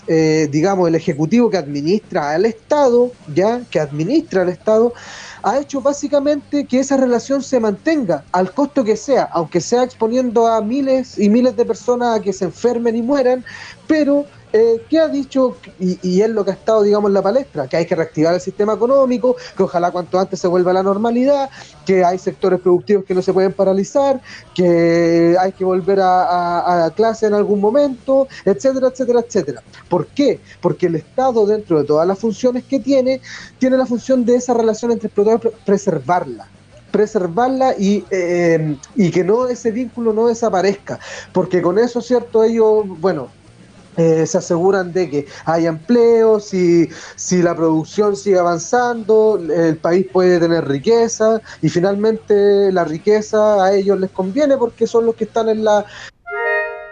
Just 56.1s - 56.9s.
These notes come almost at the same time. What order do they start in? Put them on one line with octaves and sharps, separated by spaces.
F5 G#4 A#5 A#4 D#5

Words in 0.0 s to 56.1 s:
eh, digamos, el ejecutivo que administra al Estado, ya, que administra al Estado, ha hecho básicamente que esa relación se mantenga al costo que sea, aunque sea exponiendo a miles y miles de personas a que se enfermen y mueran, pero eh, ¿qué ha dicho? Y, es lo que ha estado, digamos, en la palestra, que hay que reactivar el sistema económico, que ojalá cuanto antes se vuelva a la normalidad, que hay sectores productivos que no se pueden paralizar, que hay que volver a, a- clase en algún momento, etcétera, etcétera, etcétera. ¿Por qué? Porque el Estado, dentro de todas las funciones que tiene, tiene la función de esa relación entre pre- preservarla preservarla y, eh, y que no ese vínculo no desaparezca, porque con eso, ¿cierto? Ellos, bueno, eh, se aseguran de que haya empleo, si, si la producción sigue avanzando, el país puede tener riqueza y finalmente la riqueza a ellos les conviene porque son los que están en la,